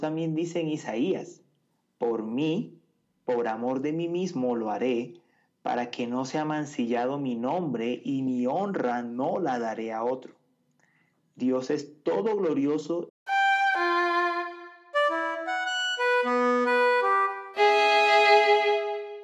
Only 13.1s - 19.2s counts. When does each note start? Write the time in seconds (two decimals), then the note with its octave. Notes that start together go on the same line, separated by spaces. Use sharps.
13.29 G5
13.78 F4
14.95 D5
15.10 E4
15.47 F#5
15.66 F#6
15.99 B4
16.25 B3
16.66 B4
17.02 G4
17.58 G#4 E5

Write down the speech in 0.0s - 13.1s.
también dice en Isaías, por mí, por amor de mí mismo lo haré, para que no sea mancillado mi nombre y mi honra no la daré a otro. Dios es todo glorioso